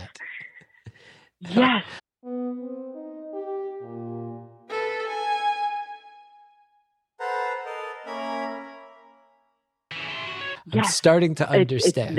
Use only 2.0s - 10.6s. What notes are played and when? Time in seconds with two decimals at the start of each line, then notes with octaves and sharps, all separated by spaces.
2.24 B3
2.59 C4
2.95 D#4
3.33 G4
3.82 A#2
4.70 A4 B4
5.07 G#5
7.20 A4 B4 C5 F#5 A#5
7.66 A4 A#4 D#5
8.06 A#3 C#4 A#4 E5 A#5 B5
9.92 C#3 E3
10.08 E4 C6
10.27 F#4
10.41 C#5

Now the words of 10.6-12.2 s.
I'm yes. starting to understand.